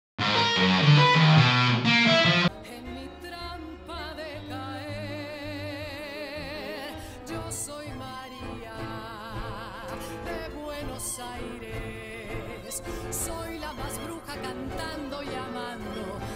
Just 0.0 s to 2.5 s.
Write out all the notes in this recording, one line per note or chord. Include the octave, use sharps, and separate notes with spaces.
G#2
A#4
F#2
D3
B4
D#2
B2
A#3
E4
F3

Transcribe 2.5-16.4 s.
en mi trampa Soy la más bruja cantando y amando